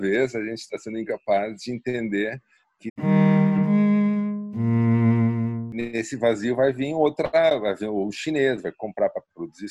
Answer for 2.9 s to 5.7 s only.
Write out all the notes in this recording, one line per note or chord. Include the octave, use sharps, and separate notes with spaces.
D#3 G3
G#3
A#2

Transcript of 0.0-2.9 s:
vez, a gente está sendo incapaz de entender que